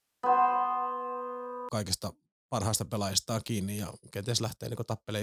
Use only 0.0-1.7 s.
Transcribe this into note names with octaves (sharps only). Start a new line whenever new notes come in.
B3 C5